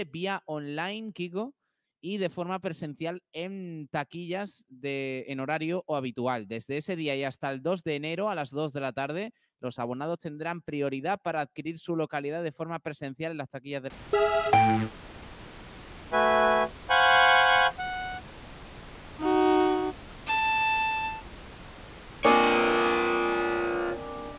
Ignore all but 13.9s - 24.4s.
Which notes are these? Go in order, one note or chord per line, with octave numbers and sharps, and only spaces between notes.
G#4 E5 F6
A2 G5
A3 F#4 B4 E5 G#5
C5 F5 F#5 G#5 B5 C#6
F#5
D#4 F#4
A5
A#3 C4 D4 F4 C#5 D#5 G#5